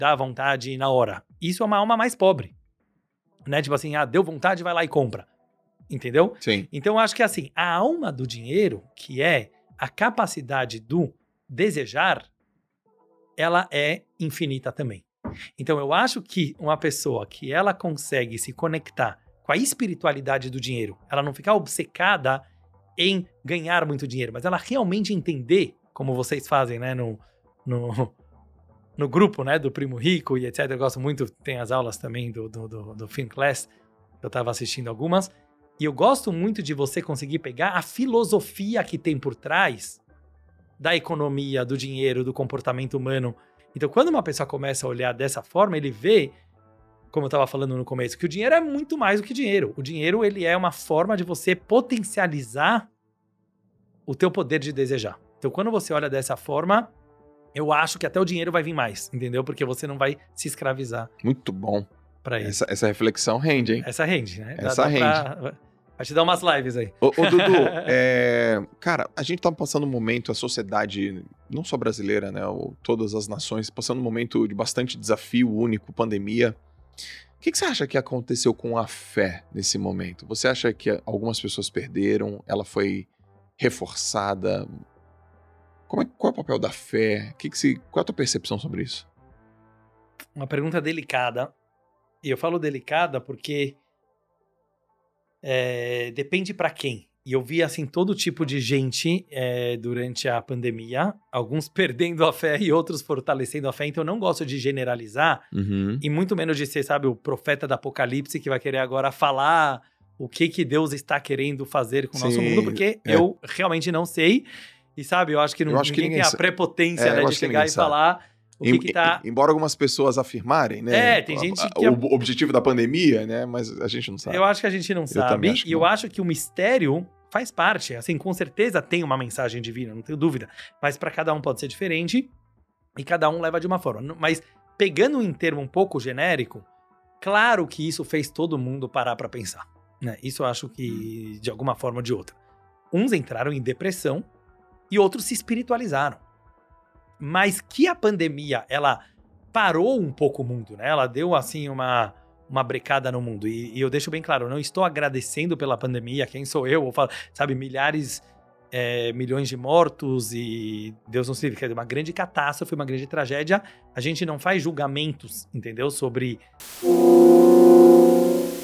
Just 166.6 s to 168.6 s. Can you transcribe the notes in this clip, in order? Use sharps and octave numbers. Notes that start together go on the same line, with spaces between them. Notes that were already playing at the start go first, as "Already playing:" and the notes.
F#2 F3 B3 F4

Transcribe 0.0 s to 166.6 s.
dá vontade na hora. Isso é uma alma mais pobre. Né? Tipo assim, ah, deu vontade, vai lá e compra. Entendeu? Sim. Então eu acho que assim, a alma do dinheiro, que é a capacidade do desejar, ela é infinita também. Então eu acho que uma pessoa que ela consegue se conectar com a espiritualidade do dinheiro, ela não ficar obcecada em ganhar muito dinheiro, mas ela realmente entender, como vocês fazem, né, no, no, no grupo, né, do Primo Rico e etc. Eu gosto muito, tem as aulas também do, do, do, do Film Class, eu estava assistindo algumas, e eu gosto muito de você conseguir pegar a filosofia que tem por trás da economia, do dinheiro, do comportamento humano. Então, quando uma pessoa começa a olhar dessa forma, ele vê, como eu estava falando no começo, que o dinheiro é muito mais do que dinheiro. O dinheiro ele é uma forma de você potencializar o teu poder de desejar. Então, quando você olha dessa forma, eu acho que até o dinheiro vai vir mais, entendeu? Porque você não vai se escravizar. Muito bom. Para isso. Essa, essa, reflexão rende, hein? Essa rende, né? Essa dá, dá rende. Pra... Vai te dar umas lives aí. Ô, ô Dudu, é, cara, a gente tá passando um momento, a sociedade, não só brasileira, né? Todas as nações, passando um momento de bastante desafio único, pandemia. O que, que, você acha que aconteceu com a fé nesse momento? Você acha que algumas pessoas perderam? Ela foi reforçada? É, qual é o papel da fé? Que que se, qual é a tua percepção sobre isso? Uma pergunta delicada. E eu falo delicada porque é, depende para quem. E eu vi, assim, todo tipo de gente é, durante a pandemia, alguns perdendo a fé e outros fortalecendo a fé. Então, eu não gosto de generalizar uhum. e muito menos de ser, sabe, o profeta do apocalipse que vai querer agora falar o que que Deus está querendo fazer com o nosso mundo, porque é. eu realmente não sei. E, sabe, eu acho que não, eu acho ninguém, que tem a prepotência é, né, de chegar e sabe. falar o em, que tá... Embora algumas pessoas afirmarem, né? É, tem gente que... O objetivo da pandemia, né? Mas a gente não sabe. Eu acho que a gente não eu sabe. e eu acho que o mistério faz parte. Assim, com certeza tem uma mensagem divina, não tenho dúvida. Mas para cada um pode ser diferente e cada um leva de uma forma. Mas pegando em termo um pouco genérico, claro que isso fez todo mundo parar para pensar. Né? Isso eu acho que de alguma forma ou de outra. Uns entraram em depressão e outros se espiritualizaram mas que a pandemia ela parou um pouco o mundo, né? Ela deu assim uma uma brecada no mundo. E, e eu deixo bem claro, não estou agradecendo pela pandemia, quem sou eu? eu falo, sabe, milhares, é, milhões de mortos e Deus não livre, uma grande catástrofe, uma grande tragédia. A gente não faz julgamentos, entendeu? Sobre,